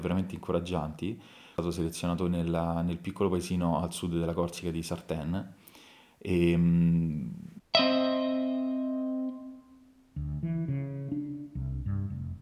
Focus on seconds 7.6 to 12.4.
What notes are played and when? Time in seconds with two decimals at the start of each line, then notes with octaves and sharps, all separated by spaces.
7.75 C4 D#5 E5
10.16 D2
10.43 E3
10.68 C#3
11.12 D4
11.55 C2
11.86 G2
12.10 F1